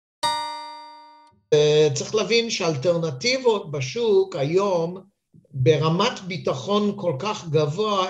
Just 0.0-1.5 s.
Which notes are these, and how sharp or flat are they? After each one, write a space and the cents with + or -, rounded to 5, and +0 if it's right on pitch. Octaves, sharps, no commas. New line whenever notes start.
D4 +20 A#5 +5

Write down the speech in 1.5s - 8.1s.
uh, צריך להבין שאלטרנטיבות בשוק היום ברמת ביטחון כל כך גבוה